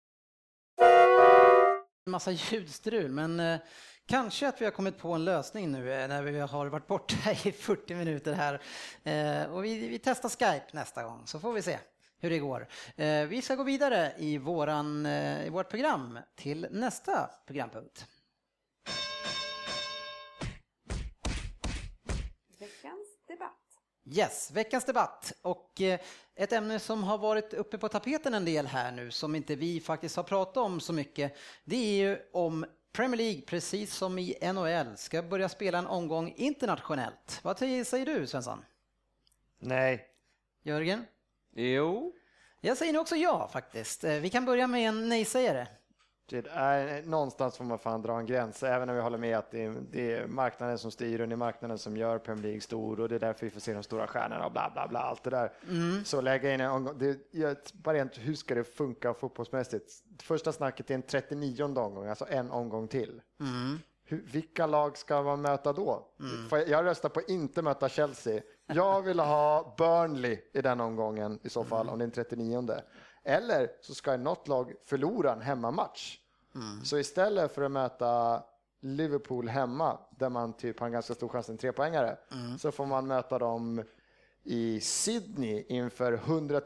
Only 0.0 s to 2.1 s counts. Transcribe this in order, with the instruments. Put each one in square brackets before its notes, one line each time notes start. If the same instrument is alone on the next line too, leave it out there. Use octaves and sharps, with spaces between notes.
[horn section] F#4 B4 [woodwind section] A#4 D#5 F5
[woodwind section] G4 D#5 F5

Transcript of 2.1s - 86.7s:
massa ljudstrul men eh, kanske att vi har kommit på en lösning nu eh, när vi har varit borta i 40 minuter här. Och vi, vi testar Skype nästa gång så får vi se hur det går. Eh, vi ska gå vidare i, våran, eh, i vårt program till nästa programpunkt. Veckans debatt. Yes, veckans debatt och eh, ett ämne som har varit uppe på tapeten en del här nu som inte vi faktiskt har pratat om så mycket. Det är ju om Premier League, precis som i NHL, ska börja spela en omgång internationellt. Vad säger du Svensson? Nej. Jörgen? Jo, Jag säger nog också ja faktiskt. Eh, Vi kan börja med en nej-sägare. Det är, någonstans får man fan dra en gräns, även om vi håller med att det är, det är marknaden som styr och det är marknaden som gör Premier League stor och det är därför vi får se de stora stjärnorna och bla bla bla, allt det där. Så lägga in en omgång, det, jag, bara rent, hur ska det funka fotbollsmässigt? Första snacket är en 39 omgång, alltså en omgång till. Hur, vilka lag ska man möta då? Får Jag, röstar på inte möta Chelsea. Jag vill ha Burnley i den omgången i så fall, om det är en 39. Eller så ska något lag förlora en hemmamatch. Så istället för att möta Liverpool hemma, där man typ har en ganska stor chans en trepoängare, så får man möta dem i Sydney inför 100